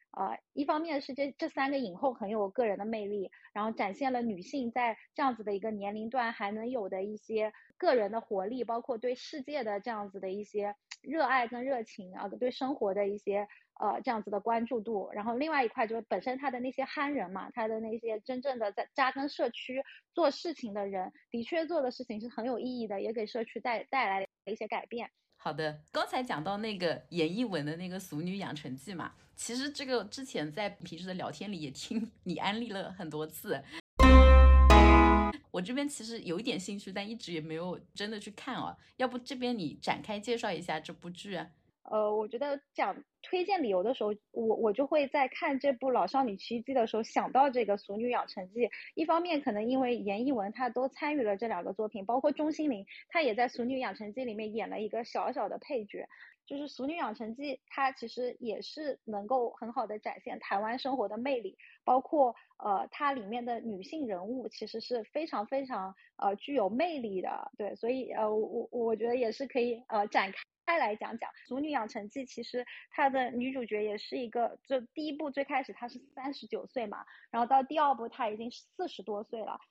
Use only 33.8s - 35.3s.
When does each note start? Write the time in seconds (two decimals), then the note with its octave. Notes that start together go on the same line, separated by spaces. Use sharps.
33.99 C2 C4 C5
34.70 G#3 B3 E4